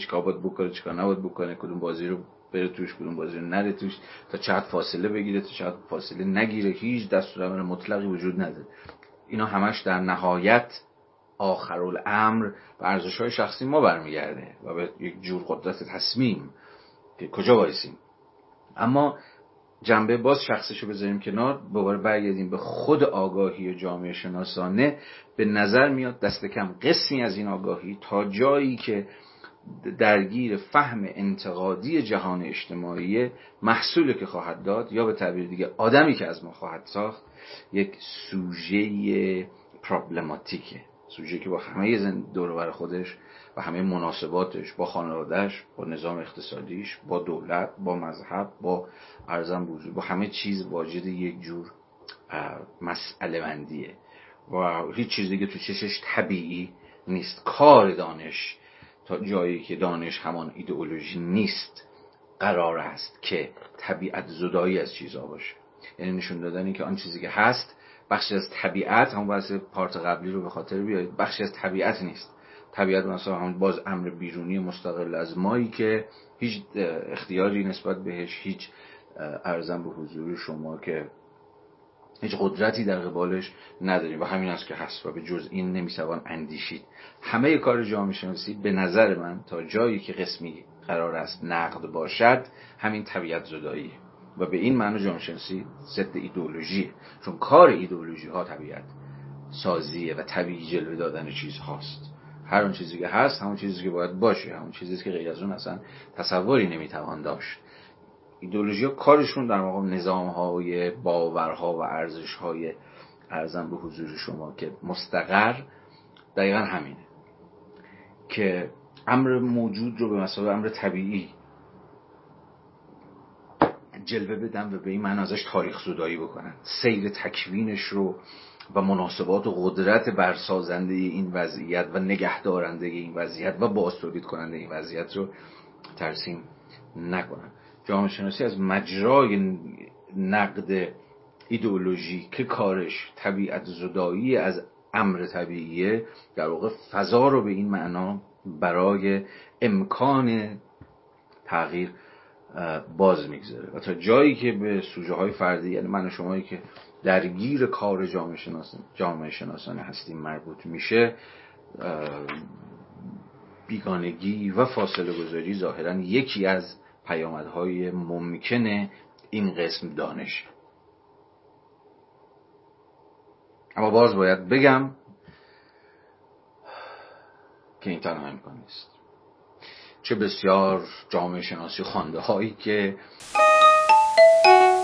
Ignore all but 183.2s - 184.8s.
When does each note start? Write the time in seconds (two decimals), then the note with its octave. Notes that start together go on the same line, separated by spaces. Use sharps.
183.35 D#5 G#5
183.61 D#6
183.89 A5
184.18 E5
184.44 F#4 G#5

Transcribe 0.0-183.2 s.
چیکار باید بکنه چیکار نباید بکنه کدوم بازی رو بره توش کدوم بازی نره توش تا چقدر فاصله بگیره تا چقدر فاصله نگیره. هیچ دستور مطلقی وجود نداره. اینا همش در نهایت آخر الامر به ارزش های شخصی ما برمیگرده و به یک جور قدرت تصمیم که کجا وایسیم. اما جنبه باز شخصش رو بذاریم کنار. دوباره برگردیم به خود آگاهی جامعه شناسانه. به نظر میاد دست کم قسمی از این آگاهی تا جایی که درگیر فهم انتقادی جهان اجتماعی محصولی که خواهد داد یا به تعبیر دیگه آدمی که از ما خواهد ساخت یک سوژه پرابلماتیکه سوژه که با همه دورور خودش و همه مناسباتش با خانوادهش با نظام اقتصادیش با دولت با مذهب با ارزم بوزور با همه چیز واجد یک جور مسئله مندیه و هیچ چیز دیگه تو چشش طبیعی نیست. کار دانش تا جایی که دانش همان ایدئولوژی نیست قرار است که طبیعت زدایی از چیزها باشه. یعنی نشون دادن که آن چیزی که هست بخشی از طبیعت همون بحث پارت قبلی رو به خاطر بیارید بخشی از طبیعت نیست. طبیعت مثلا همون باز امر بیرونی مستقل از مایی که هیچ اختیاری نسبت بهش هیچ ارزم به حضور شما که هیچ قدرتی در قبالش نداریم و همین است که هست و به جز این نمی‌توان اندیشید. همه کار جامعه شناسی به نظر من تا جایی که قسمی قرار است نقد باشد همین طبیعت زدایی. و به این معنی جامعه شناسی ضد ایدئولوژی چون کار ایدئولوژی ها طبیعت سازیه و طبیعی جلوه دادن چیز هاست هر اون چیزی که هست همون چیزی که باید باشه همون چیزی که غیر از اون اصلا تصوری نمی‌توان داشت. ایدولوژی ها کارشون در مقام نظام های باورها و ارزش های ارزم به حضور شما که مستقر دقیقا همینه که امر موجود رو به مسابقه امر طبیعی جلوه بدن و به این معنی ازش تاریخ زدایی بکنن. سیر تکوینش رو و مناسبات و قدرت برسازنده این وضعیت و نگهدارنده این وضعیت و بازتولید کننده این وضعیت رو ترسیم نکنن. جامعه شناسی از مجرای نقد ایدئولوژی که کارش طبیعت زدایی از امر طبیعیه در واقع فضا رو به این معنا برای امکان تغییر باز می‌گذاره. و تا جایی که به سوژه های فردی یعنی من و شمایی که درگیر کار جامعه شناسان جامعه شناسانه هستیم مربوط میشه بیگانگی و فاصله گذاری ظاهرا یکی از پیامدهای ممکن این قسم دانش. اما باز باید بگم که این تنها امکان نیست. چه بسیار جامعه شناسی خانده هایی که